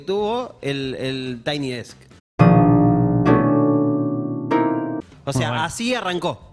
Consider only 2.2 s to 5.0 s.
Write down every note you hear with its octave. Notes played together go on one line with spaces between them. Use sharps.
A#1 B2 D#3 F3 D4 D#6
A3 B3 C#4 D4 E4 F#4
A#3 C4 D#4 E4 A#4